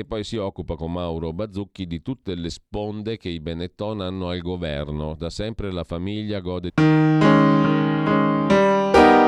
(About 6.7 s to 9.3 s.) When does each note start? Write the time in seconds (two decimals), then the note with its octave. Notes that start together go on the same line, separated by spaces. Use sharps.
6.78 D#3
7.21 G#3 C#4
7.64 D#3
8.07 G#3 C#4
8.50 G3
8.94 B3 D#4 G4 A#4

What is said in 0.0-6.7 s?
poi si occupa con Mauro Bazzucchi di tutte le sponde che i Benetton hanno al governo. Da sempre la famiglia gode